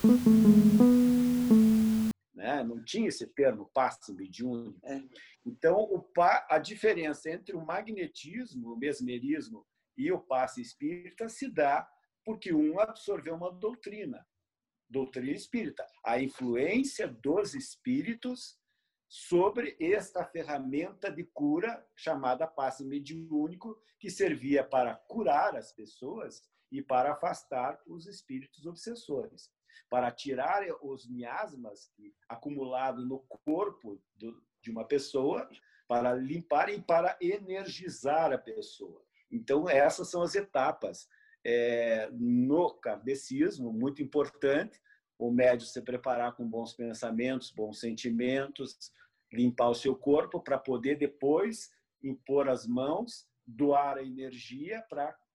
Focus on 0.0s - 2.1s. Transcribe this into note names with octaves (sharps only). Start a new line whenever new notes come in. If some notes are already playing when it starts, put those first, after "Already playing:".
A3
B3
A3
G#3
B3
A3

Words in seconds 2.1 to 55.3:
Né? Não tinha esse termo passe mediúnico. É. Então, o a diferença entre o magnetismo, o mesmerismo e o passe espírita se dá porque um absorveu uma doutrina doutrina espírita, a influência dos espíritos sobre esta ferramenta de cura chamada passe mediúnico, que servia para curar as pessoas e para afastar os espíritos obsessores, para tirar os miasmas acumulados no corpo de uma pessoa, para limpar e para energizar a pessoa. Então, essas são as etapas é, no kardecismo, muito importante, o médio se preparar com bons pensamentos, bons sentimentos, limpar o seu corpo para poder depois impor as mãos, doar a energia para